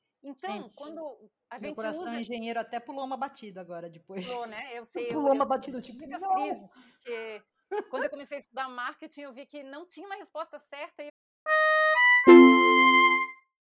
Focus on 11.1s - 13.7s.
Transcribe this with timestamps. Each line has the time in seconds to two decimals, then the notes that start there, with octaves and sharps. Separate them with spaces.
11.48 D#5
11.95 B5
12.27 C4 F4 A4 C6